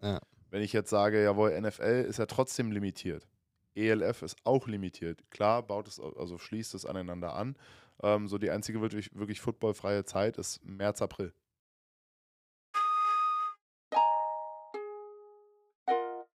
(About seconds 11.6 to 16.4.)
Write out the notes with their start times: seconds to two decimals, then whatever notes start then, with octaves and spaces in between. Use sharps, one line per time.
12.75 D#6
13.92 D#5 G#5 A#5
14.74 G#4
15.88 F4 A#4 D#5 F#5